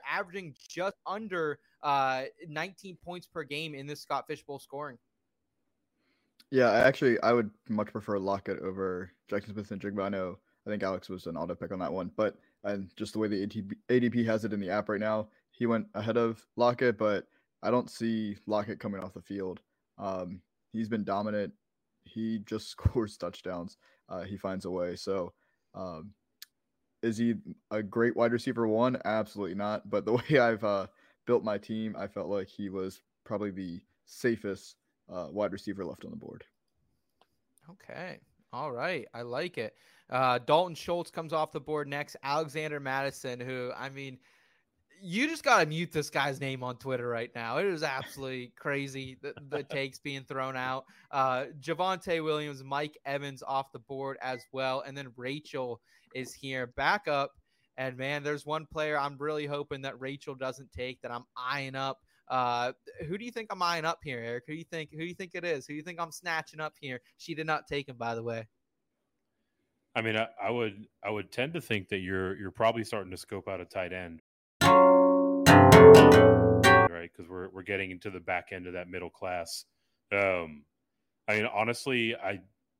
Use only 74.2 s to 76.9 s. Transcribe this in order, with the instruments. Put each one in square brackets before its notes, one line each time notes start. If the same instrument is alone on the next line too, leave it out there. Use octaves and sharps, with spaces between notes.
[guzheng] F#3 C#4 F4
G2 C3 F3
F2 C3 F#3 A3 C6
G#3 B3 D4
A2 B4
F#3 F#4 G4 C#5 G5